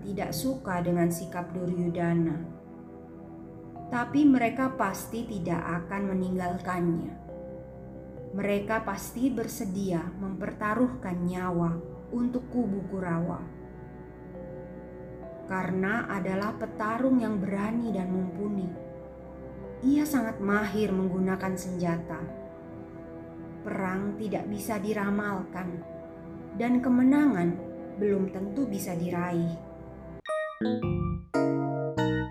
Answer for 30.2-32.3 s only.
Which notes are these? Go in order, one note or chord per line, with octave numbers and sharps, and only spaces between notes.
D#5 D6 A#6
A2 B3
G#1 D2 F3 D6
C#3 E4 A#4 D#5 F5
B1 D#4 A#4 A5 F#6 A#6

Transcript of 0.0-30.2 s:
tidak suka dengan sikap Duryudana, tapi mereka pasti tidak akan meninggalkannya. Mereka pasti bersedia mempertaruhkan nyawa untuk kubu Kurawa. Karena adalah petarung yang berani dan mumpuni ia sangat mahir menggunakan senjata. Perang tidak bisa diramalkan, dan kemenangan belum tentu bisa diraih.